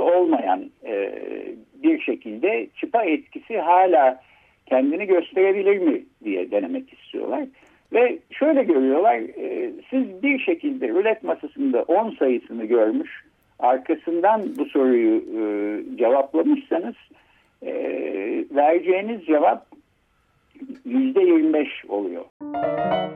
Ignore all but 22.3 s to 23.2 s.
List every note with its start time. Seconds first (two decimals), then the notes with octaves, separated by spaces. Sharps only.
22.41 D4
22.54 F5
22.62 D#3 D5 E5
22.78 D#5 F5
22.84 F#3
22.91 E5 F#5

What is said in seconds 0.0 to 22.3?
olmayan e, bir şekilde çıpa etkisi hala kendini gösterebilir mi diye denemek istiyorlar. Ve şöyle görüyorlar, e, siz bir şekilde rulet masasında 10 sayısını görmüş, arkasından bu soruyu cevaplamışsanız vereceğiniz cevap %25 oluyor